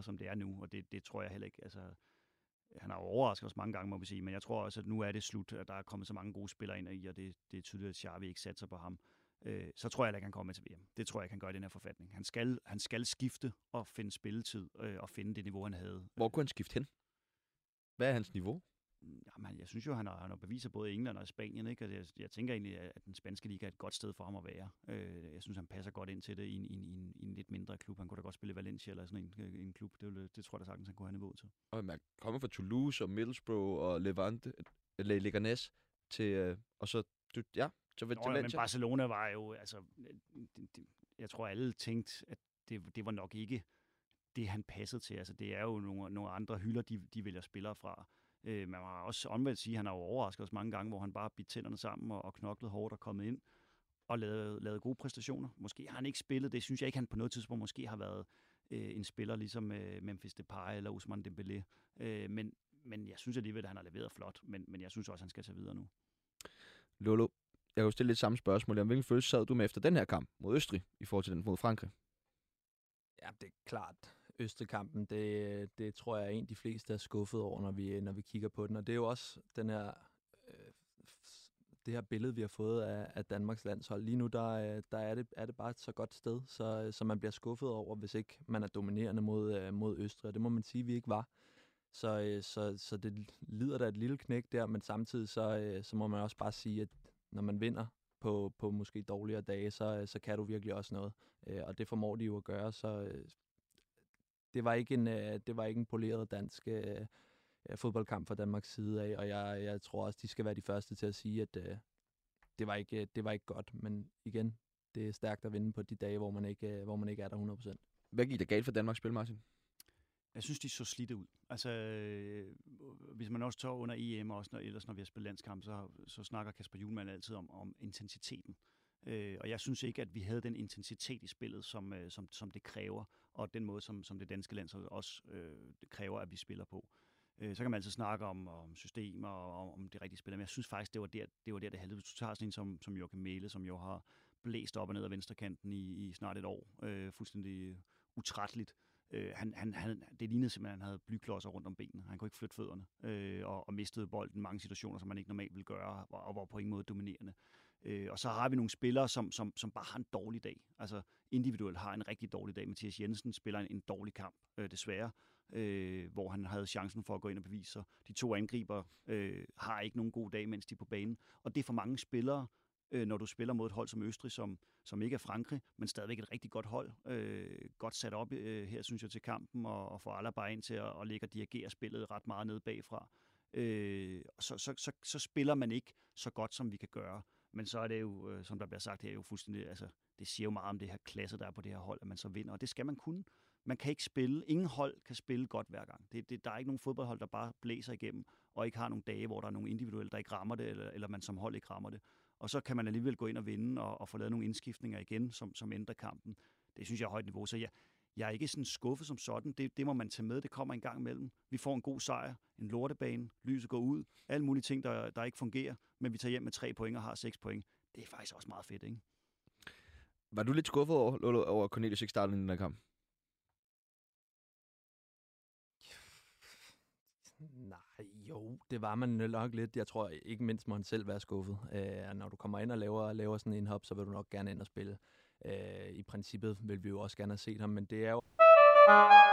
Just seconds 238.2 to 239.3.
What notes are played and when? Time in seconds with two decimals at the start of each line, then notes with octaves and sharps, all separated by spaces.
238.40 E5
238.56 D5
238.74 D5
238.87 G#3
239.10 G#5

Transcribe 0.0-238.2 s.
som det er nu, og det, det tror jeg heller ikke. Altså, han har overrasket os mange gange, må vi sige, men jeg tror også, at nu er det slut, at der er kommet så mange gode spillere ind i, og det, det er tydeligt, at Xavi ikke satser på ham. Øh, så tror jeg at han kommer med til VM. Det tror jeg, han gør i den her forfatning. Han skal, han skal skifte og finde spilletid øh, og finde det niveau, han havde. Hvor kunne han skifte hen? Hvad er hans niveau? Jamen, jeg synes jo, han har, han har beviser både i England og i Spanien. Ikke? Og jeg, jeg tænker egentlig, at den spanske liga er et godt sted for ham at være. Øh, jeg synes, han passer godt ind til det i en, i, en, i, en, i en lidt mindre klub. Han kunne da godt spille i Valencia eller sådan en, en klub. Det, ville, det tror jeg da sagtens, han kunne have niveau til. Og man kommer fra Toulouse og Middlesbrough og Levante, Le Leganes til, øh, og så, du, ja, så Nå, ja, men Barcelona var jo, altså, det, det, jeg tror alle tænkte, at det, det var nok ikke det, han passede til. Altså, det er jo nogle, nogle andre hylder, de, de vælger spillere fra. Øh, man må også omvendt sige, at han har jo overrasket os mange gange, hvor han bare bidt tænderne sammen og, og knoklet hårdt og kommet ind og lavet, lavet gode præstationer. Måske har han ikke spillet, det synes jeg ikke, han på noget tidspunkt måske har været øh, en spiller ligesom øh, Memphis Depay eller Usman Dembélé. Øh, men, men jeg synes alligevel, at han har leveret flot, men, men jeg synes også, at han skal tage videre nu. Lolo, jeg kan jo stille lidt samme spørgsmål. Hvilken følelse sad du med efter den her kamp mod Østrig i forhold til den mod Frankrig? Ja, det er klart. Østrig-kampen, det, det tror jeg er en, de fleste er skuffet over, når vi, når vi kigger på den. Og det er jo også den her, øh, det her billede, vi har fået af, af Danmarks landshold. Lige nu, der, øh, der er, det, er det bare et så godt sted, så, så man bliver skuffet over, hvis ikke man er dominerende mod, øh, mod Østrig. Og det må man sige, vi ikke var. Så, øh, så, så det lider der et lille knæk der, men samtidig så, så må man også bare sige, at når man vinder på, på måske dårligere dage, så, så kan du virkelig også noget. Og det formår de jo at gøre, så det var ikke en, det var ikke en poleret dansk fodboldkamp fra Danmarks side af, og jeg, jeg tror også, de skal være de første til at sige, at det, var ikke, det var ikke godt. Men igen, det er stærkt at vinde på de dage, hvor man ikke, hvor man ikke er der 100%. Hvad gik der galt for Danmarks spil, Martin? Jeg synes, de så slidte ud. Altså, øh, hvis man også tager under EM, og også når, ellers når vi har spillet landskamp, så, så snakker Kasper Julemand altid om, om intensiteten. Øh, Øh, og jeg synes ikke, at vi havde den intensitet i spillet, som, øh, som, som det kræver, og den måde, som, som det danske landshold også øh, kræver, at vi spiller på. Øh, så kan man altid snakke om, om systemer og om, om det rigtige spil, men jeg synes faktisk, det var der, det, var der, det halvede. Hvis du tager sådan en som, som Joachim Mæle, som jo har blæst op og ned af venstrekanten i, i snart et år, øh, fuldstændig utrætteligt, Øh, Øh, han, han, han, det lignede simpelthen, at han havde blyklodser rundt om benene. Han kunne ikke flytte fødderne, øh, og, og mistede bolden i mange situationer, som man ikke normalt ville gøre, og, og var på ingen måde dominerende. Øh, og så har vi nogle spillere, som, som, som bare har en dårlig dag. Altså individuelt har en rigtig dårlig dag. Mathias Jensen spiller en, en dårlig kamp, øh, desværre, øh, hvor han havde chancen for at gå ind og bevise sig. De to angriber øh, har ikke nogen god dag, mens de er på banen. Og det er for mange spillere, øh, når du spiller mod et hold som Østrig, som, som ikke er Frankrig, men stadigvæk et rigtig godt hold. Øh, godt sat op øh, her, synes jeg, til kampen, og, og får alle bare ind til at, at ligge og dirigere spillet ret meget ned bagfra. Øh, så, så, så, så spiller man ikke så godt, som vi kan gøre. Men så er det jo, øh, som der bliver sagt her, jo fuldstændig, altså, det siger jo meget om det her klasse, der er på det her hold, at man så vinder, og det skal man kunne. Man kan ikke spille, ingen hold kan spille godt hver gang. Det, det, der er ikke nogen fodboldhold, der bare blæser igennem, og ikke har nogle dage, hvor der er nogle individuelle, der ikke rammer det, eller, eller man som hold ikke rammer det og så kan man alligevel gå ind og vinde og, og få lavet nogle indskiftninger igen, som, som ændrer kampen. Det synes jeg er højt niveau, så jeg, jeg er ikke sådan skuffet som sådan. Det, det må man tage med. Det kommer en gang imellem. Vi får en god sejr, en lortebane, lyset går ud, alle mulige ting, der, der ikke fungerer, men vi tager hjem med tre point og har seks point. Det er faktisk også meget fedt, ikke? Var du lidt skuffet over, over Cornelius ikke startede den der kamp? Nej, jo, det var man nok lidt. Jeg tror ikke mindst må han selv være skuffet. Øh, når du kommer ind og laver, laver sådan en hop, så vil du nok gerne ind og spille. Øh, I princippet vil vi jo også gerne have set ham, men det er jo